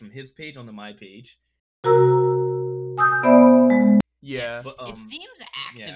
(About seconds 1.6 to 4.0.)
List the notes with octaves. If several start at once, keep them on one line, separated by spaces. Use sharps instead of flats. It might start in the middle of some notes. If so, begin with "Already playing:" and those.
C3 F#4 A#4 A#5 E6
G#5 D#6 E6 G6
B3 C5 D5 E5 B5
G#3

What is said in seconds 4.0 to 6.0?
yeah. But um, it seems active yeah.